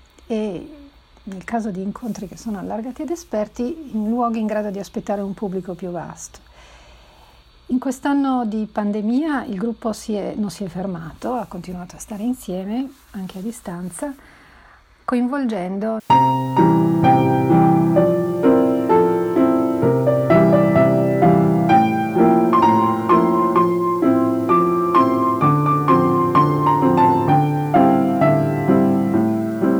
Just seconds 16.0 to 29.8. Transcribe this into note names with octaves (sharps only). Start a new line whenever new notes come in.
C3 A#5
E3 G3 A#5
C3 G5
E3 G3
F3 D5
C4 E4 A#4
F3 A4
C4 E4
C3 A#4
D5
E3 G3 E5
D5
C3 E5
E3 G3 F5
A2 G5
F3 A#3 E4
C6
A2 A#5
F3 A#3 E4 C6
F3 C6
C4 E4
F3 D6
C4 E4 C6
D3 D6
D6
F3 C4 C6
D3 C6
A#5
F3 C4
A5
D3 G5
G3 C4 E4 F5
D3 E5
G3 C4 E4
A2
G3 C4 E4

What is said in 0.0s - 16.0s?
e nel caso di incontri che sono allargati ad esperti, in luoghi in grado di aspettare un pubblico più vasto. In quest'anno di pandemia il gruppo si è, non si è fermato, ha continuato a stare insieme, anche a distanza, coinvolgendo